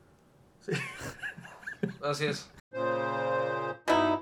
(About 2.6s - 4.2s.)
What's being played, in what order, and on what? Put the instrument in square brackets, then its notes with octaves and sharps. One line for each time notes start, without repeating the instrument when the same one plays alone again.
[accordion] A#2 C#3 C5
[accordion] G2 D#4 [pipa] B2 E4